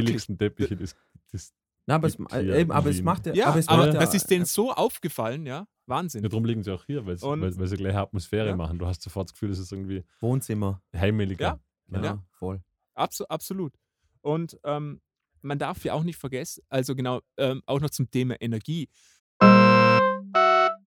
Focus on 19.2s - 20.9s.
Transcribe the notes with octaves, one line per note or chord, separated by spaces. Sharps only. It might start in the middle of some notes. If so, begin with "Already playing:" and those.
A#2 G3 G#4 C5 E6
F#4 E5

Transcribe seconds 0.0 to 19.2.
billigsten Teppiche. Das, das, Na, aber, es, eben, aber es macht ja, Ja, aber aber, es macht ja, das ist denen so aufgefallen, ja. Wahnsinn. ja, darum liegen sie auch hier, weil, weil, weil sie gleich Atmosphäre Ja. machen. Du hast sofort das Gefühl, es ist irgendwie Wohnzimmer. heimeliger. Ja. Ja, Ja. voll. Abso absolut. Und ähm, man darf ja auch nicht vergessen, also genau, ähm, auch noch zum Thema Energie.